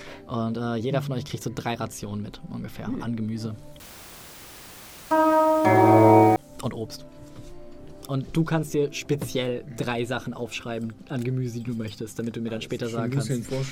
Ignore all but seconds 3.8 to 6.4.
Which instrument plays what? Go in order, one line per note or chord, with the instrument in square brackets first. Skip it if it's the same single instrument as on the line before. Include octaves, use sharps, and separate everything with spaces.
[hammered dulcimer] D#4
[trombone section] A2 [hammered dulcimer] F#3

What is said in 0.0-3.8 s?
Und äh, jeder von euch kriegt so drei Rationen mit, ungefähr, an Gemüse